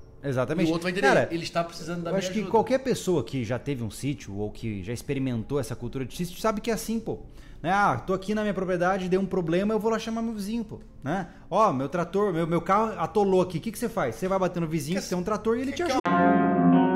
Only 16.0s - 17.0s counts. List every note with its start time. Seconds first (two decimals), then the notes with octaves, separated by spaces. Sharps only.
16.05 F#2 F3
16.23 G#3
16.39 F#2
16.56 F2
16.73 F#3